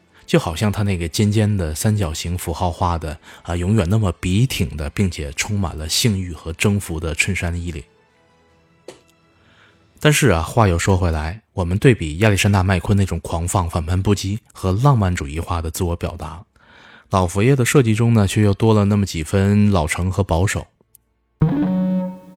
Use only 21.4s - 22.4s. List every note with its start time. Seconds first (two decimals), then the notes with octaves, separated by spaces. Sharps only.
21.42 D#3
21.47 F3
21.52 C#4
21.57 D4
21.62 F#3